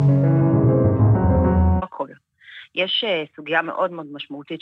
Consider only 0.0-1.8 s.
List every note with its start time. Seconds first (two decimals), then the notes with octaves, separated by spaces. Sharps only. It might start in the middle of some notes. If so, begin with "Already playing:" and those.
Already playing: F#2 C#3
0.08 C#4
0.23 E3
0.39 F#2
0.53 C3 G#3
0.64 C3
0.68 C4
0.84 G#2 C3
0.99 C#2 A2
1.15 F#3
1.24 F#2
1.30 C4
1.35 E2
1.44 F#3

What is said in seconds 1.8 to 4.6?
הכל. יש אה, סוגיה מאוד מאוד משמעותית